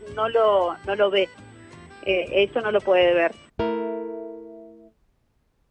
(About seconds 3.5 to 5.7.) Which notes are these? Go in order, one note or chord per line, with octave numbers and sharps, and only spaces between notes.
A3 E4 A#4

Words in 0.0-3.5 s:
no lo, no lo ve. Eso no lo puede ver.